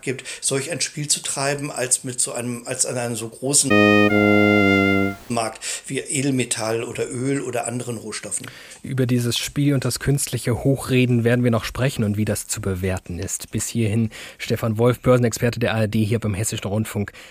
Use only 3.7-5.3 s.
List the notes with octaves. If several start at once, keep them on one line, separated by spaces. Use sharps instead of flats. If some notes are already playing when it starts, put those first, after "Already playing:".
Already playing: G#2 D#5
G#2 F5
G2